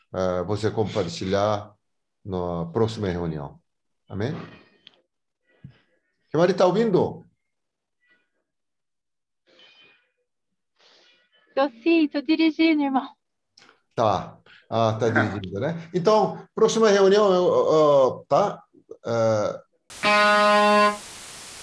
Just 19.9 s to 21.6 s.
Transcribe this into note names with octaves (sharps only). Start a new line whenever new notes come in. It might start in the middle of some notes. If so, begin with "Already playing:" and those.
G#3